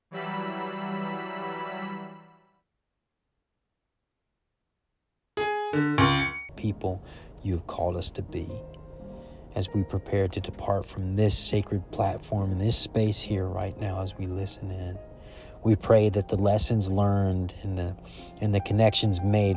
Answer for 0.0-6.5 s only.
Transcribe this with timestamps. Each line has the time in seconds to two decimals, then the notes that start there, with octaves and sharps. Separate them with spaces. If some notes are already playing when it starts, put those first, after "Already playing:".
0.11 E3 F#3 G3 B5 E6 B6
5.37 G#4
5.73 D3
5.98 C#2
6.20 C#7